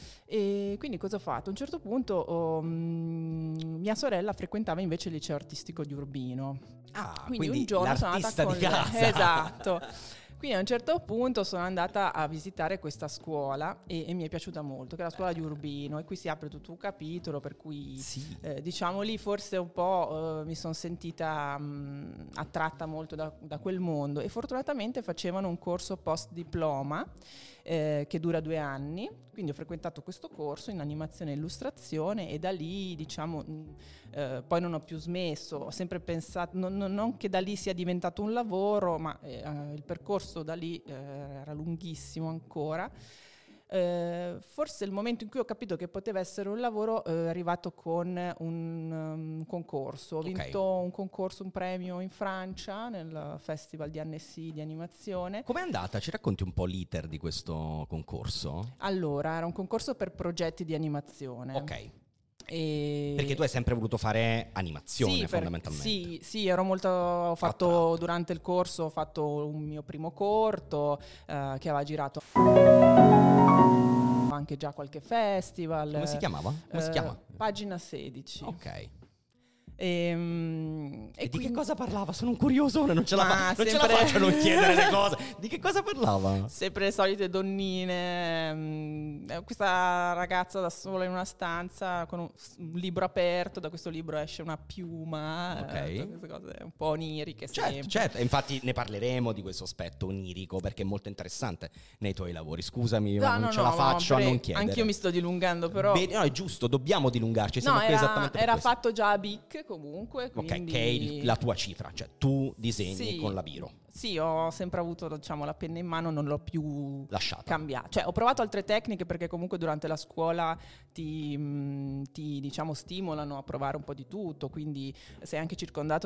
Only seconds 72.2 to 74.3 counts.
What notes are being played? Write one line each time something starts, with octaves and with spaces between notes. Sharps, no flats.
E2 B2 F#3 B5
D#5
C#5
D#5
E5
F#1 F#2 C#3 F#3 F#5
G#5
A#5
C#6
B2 F#3 A#5